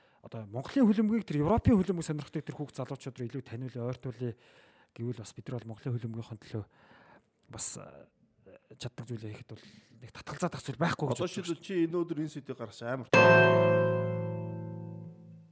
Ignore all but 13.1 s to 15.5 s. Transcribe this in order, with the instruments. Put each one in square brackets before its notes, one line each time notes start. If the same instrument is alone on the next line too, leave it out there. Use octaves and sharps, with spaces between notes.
[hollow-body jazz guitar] A2 E3 F#3 [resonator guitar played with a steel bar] C5